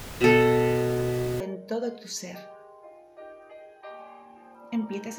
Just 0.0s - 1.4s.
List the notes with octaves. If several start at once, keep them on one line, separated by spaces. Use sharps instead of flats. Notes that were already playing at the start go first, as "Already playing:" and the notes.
B2 A4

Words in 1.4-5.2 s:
en todo tu ser. Empiezas